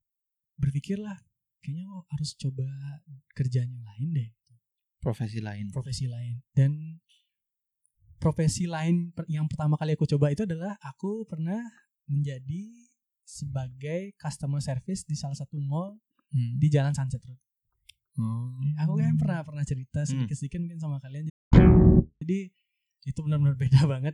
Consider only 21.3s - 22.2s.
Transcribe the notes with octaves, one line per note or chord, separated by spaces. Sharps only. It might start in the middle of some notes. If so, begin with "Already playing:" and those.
E1 A#1 D#2 F#3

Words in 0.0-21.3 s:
berpikir lah kayaknya aku harus coba kerjaan yang lain deh, profesi lain profesi lain. Dan profesi lain yang pertama kali aku coba itu adalah aku pernah menjadi sebagai customer service di salah satu mall Hmm. di Jalan Sunset Road. Oh. Aku kan pernah pernah cerita sedikit-sedikit mungkin sama kalian.